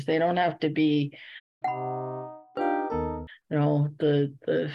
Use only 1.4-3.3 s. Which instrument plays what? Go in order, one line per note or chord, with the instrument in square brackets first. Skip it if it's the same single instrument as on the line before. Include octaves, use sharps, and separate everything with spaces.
[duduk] C3 [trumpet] D#4 [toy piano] F#5 B5
[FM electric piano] D4 F4 F5 [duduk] D#4 [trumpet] G4 [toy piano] B4
[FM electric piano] D#2 B3 A#4 [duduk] D#4 [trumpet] A4